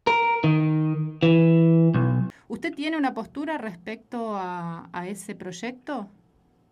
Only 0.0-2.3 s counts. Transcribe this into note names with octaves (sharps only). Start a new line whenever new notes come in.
A#4
D#3
E3
B1